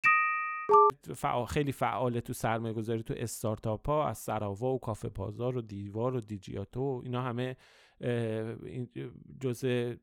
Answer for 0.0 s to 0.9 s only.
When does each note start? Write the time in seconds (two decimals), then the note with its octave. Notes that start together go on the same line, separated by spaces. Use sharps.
0.04 D#6 A#6 D7 E7
0.69 G#4 A5 D6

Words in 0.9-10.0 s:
فعال خیلی فعاله تو سرمایه گذاری تو استارتاپ ها از سراوا و کافه پازار و دیوار و دیجیاتو اینا همه جزء